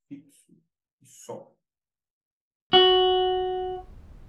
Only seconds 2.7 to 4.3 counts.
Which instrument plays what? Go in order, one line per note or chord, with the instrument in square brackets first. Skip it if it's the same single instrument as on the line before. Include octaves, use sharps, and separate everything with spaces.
[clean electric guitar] F#4